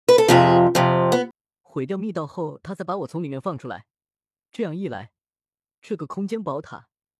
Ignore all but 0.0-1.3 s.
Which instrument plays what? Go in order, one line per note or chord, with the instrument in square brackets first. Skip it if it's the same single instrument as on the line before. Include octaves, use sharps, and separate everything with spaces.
[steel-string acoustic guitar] B4
A4
F2 C3 F3 G#4
F2 C3 F3
B3